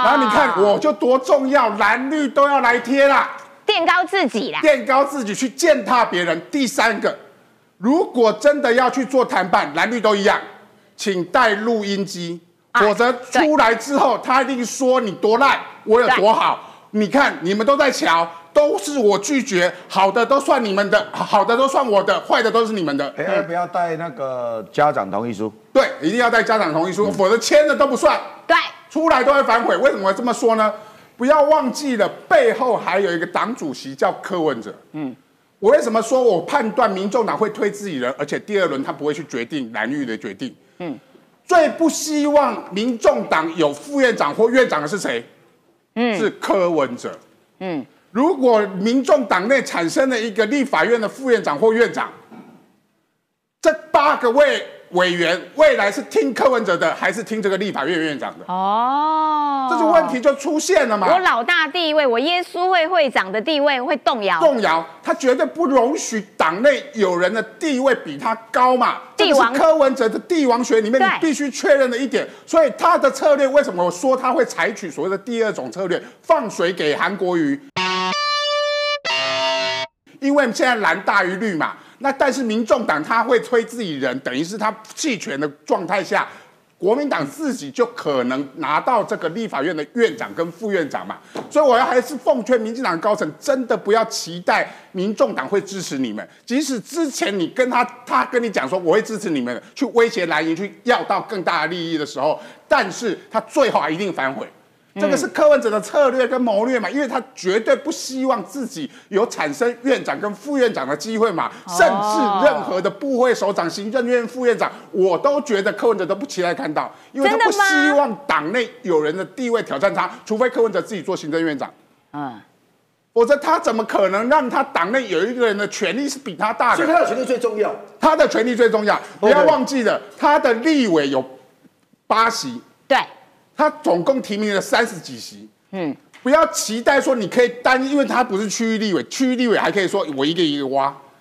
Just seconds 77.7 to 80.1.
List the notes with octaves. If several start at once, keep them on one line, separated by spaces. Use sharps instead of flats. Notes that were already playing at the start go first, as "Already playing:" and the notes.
F#3
D5
E5 A#5